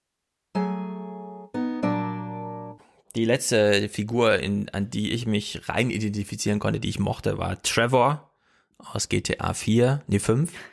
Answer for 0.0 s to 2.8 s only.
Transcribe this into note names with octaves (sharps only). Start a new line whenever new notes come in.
F#3 A3 G#4 G#5
B3 D#4
A#2 F#3 A#3 D4 D5 A5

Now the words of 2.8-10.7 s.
die letzte Figur, in, an die ich mich rein identifizieren konnte, die ich mochte, war Trevor aus GTA 4, nee 5.